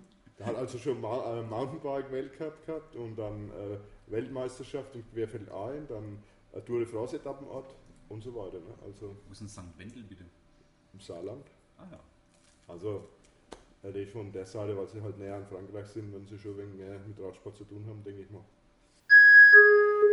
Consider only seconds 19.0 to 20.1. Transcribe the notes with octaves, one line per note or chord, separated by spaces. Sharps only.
G#6
G#4